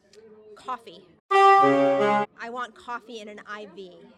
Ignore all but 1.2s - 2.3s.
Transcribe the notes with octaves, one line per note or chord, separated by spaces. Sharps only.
G4
C#3
G#3